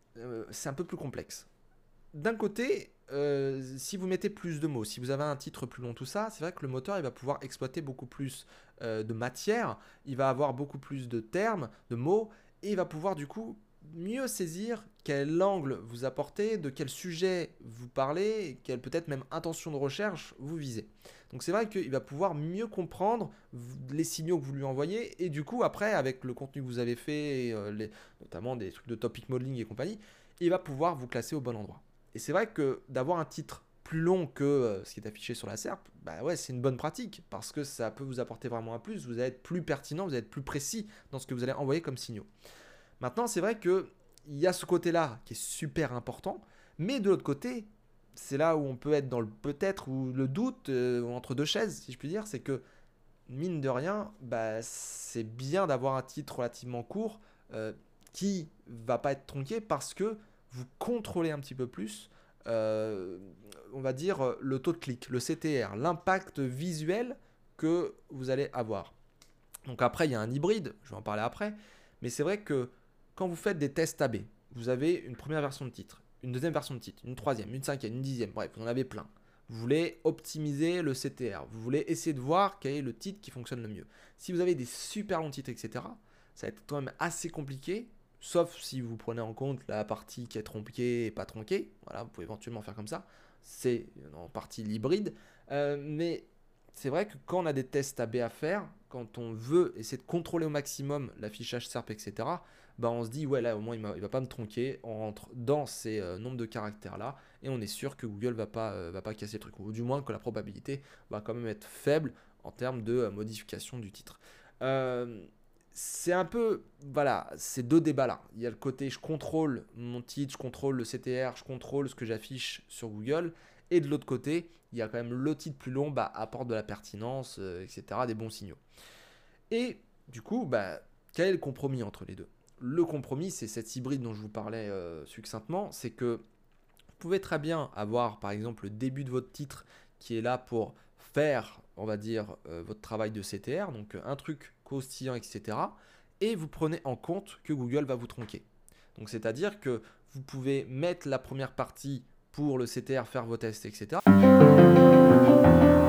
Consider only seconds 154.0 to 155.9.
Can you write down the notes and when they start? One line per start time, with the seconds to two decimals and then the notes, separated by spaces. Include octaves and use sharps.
154.07 G2
154.23 C4
154.40 D3
154.58 F3
154.76 C4
154.93 C4
155.10 B2
155.28 D4
155.44 E2
155.61 D4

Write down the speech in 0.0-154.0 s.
euh, c'est un peu plus complexe. D'un côté, euh, si vous mettez plus de mots, si vous avez un titre plus long, tout ça, c'est vrai que le moteur il va pouvoir exploiter beaucoup plus de matière, il va avoir beaucoup plus de termes, de mots, et il va pouvoir du coup mieux saisir quel angle vous apportez, de quel sujet vous parlez, quelle peut-être même intention de recherche vous visez. Donc c'est vrai qu'il va pouvoir mieux comprendre les signaux que vous lui envoyez et du coup après avec le contenu que vous avez fait, euh, notamment des trucs de topic modeling et compagnie, il va pouvoir vous classer au bon endroit. Et c'est vrai que d'avoir un titre plus long que euh, ce qui est affiché sur la SERP, bah ouais, c'est une bonne pratique parce que ça peut vous apporter vraiment un plus, vous allez être plus pertinent, vous allez être plus précis dans ce que vous allez envoyer comme signaux. Maintenant, c'est vrai que il y a ce côté-là qui est super important, mais de l'autre côté, c'est là où on peut être dans le peut-être ou le doute euh, entre deux chaises, si je puis dire, c'est que mine de rien, bah, c'est bien d'avoir un titre relativement court euh, qui va pas être tronqué parce que vous contrôlez un petit peu plus, euh, on va dire, le taux de clic, le CTR, l'impact visuel que vous allez avoir. Donc après, il y a un hybride, je vais en parler après, mais c'est vrai que quand vous faites des tests AB, vous avez une première version de titre, une deuxième version de titre, une troisième, une cinquième, une dixième, bref, vous en avez plein. Vous voulez optimiser le CTR, vous voulez essayer de voir quel est le titre qui fonctionne le mieux. Si vous avez des super longs titres, etc., ça va être quand même assez compliqué, sauf si vous prenez en compte la partie qui est tronquée et pas tronquée. Voilà, vous pouvez éventuellement faire comme ça. C'est en partie l'hybride. Euh, mais c'est vrai que quand on a des tests AB à faire, quand on veut essayer de contrôler au maximum l'affichage SERP, etc., bah on se dit, ouais, là, au moins, il ne va pas me tronquer. On rentre dans ces euh, nombres de caractères-là et on est sûr que Google va pas, euh, va pas casser le truc. Ou du moins que la probabilité va quand même être faible en termes de euh, modification du titre. c'est un peu, voilà, ces deux débats-là. Il y a le côté, je contrôle mon titre, je contrôle le CTR, je contrôle ce que j'affiche sur Google. Et de l'autre côté, il y a quand même le titre plus long, bah, apporte de la pertinence, euh, etc., des bons signaux. Et du coup, bah, quel est le compromis entre les deux? Le compromis, c'est cette hybride dont je vous parlais euh, succinctement, c'est que vous pouvez très bien avoir, par exemple, le début de votre titre qui est là pour faire, on va dire, euh, votre travail de CTR, donc un truc croustillant, etc. Et vous prenez en compte que Google va vous tronquer. Donc c'est-à-dire que vous pouvez mettre la première partie pour le CTR faire vos tests, etc.